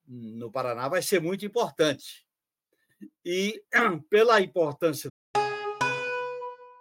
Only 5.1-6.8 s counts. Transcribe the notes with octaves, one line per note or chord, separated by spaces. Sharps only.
G#4
B4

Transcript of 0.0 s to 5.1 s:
no Paraná vai ser muito importante. E, pela importância